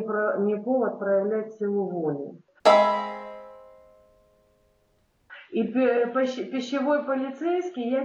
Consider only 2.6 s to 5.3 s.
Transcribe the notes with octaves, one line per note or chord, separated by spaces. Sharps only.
G#3 C4 E5 B5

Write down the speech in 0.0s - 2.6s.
про, не повод проявлять силу воли.